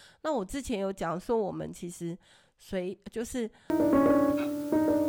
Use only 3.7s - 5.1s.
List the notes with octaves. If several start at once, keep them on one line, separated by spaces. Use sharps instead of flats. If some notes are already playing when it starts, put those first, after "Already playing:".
Already playing: D#4 E4
D4
C#4
D4
D#4
D4